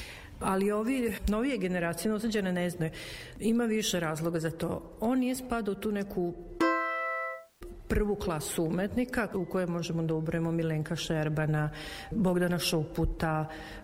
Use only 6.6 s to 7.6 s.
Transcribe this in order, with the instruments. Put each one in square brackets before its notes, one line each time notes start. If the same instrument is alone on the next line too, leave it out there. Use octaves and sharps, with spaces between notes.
[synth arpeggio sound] E4 [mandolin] C5 [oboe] E5